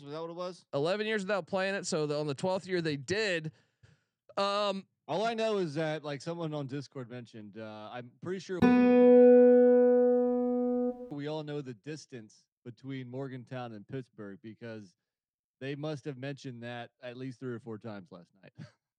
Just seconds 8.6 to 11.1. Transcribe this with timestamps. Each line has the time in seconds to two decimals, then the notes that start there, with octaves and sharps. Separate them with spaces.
8.62 B3 B4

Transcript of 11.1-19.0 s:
we all know the distance between Morgantown and Pittsburgh because they must have mentioned that at least three or four times last night.